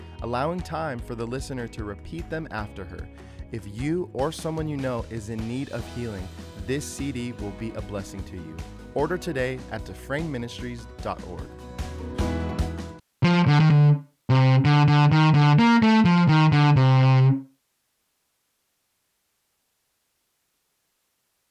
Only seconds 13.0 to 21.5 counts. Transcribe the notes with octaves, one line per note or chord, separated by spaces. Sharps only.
F3
D3
D#3
D3
C3
D3
D3
D#3
D3
A#3
A3
F3
D#3
D3
C3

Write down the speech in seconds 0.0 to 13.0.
allowing time for the listener to repeat them after her. If you or someone you know is in need of healing, this CD will be a blessing to you. Order today at DufresneMinistries.org.